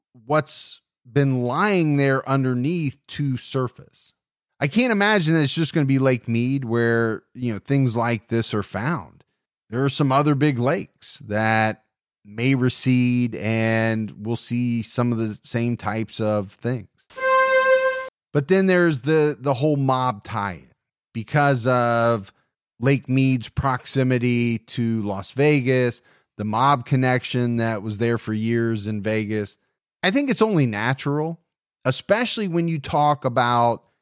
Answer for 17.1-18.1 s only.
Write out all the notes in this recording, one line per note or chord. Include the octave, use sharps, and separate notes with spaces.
C5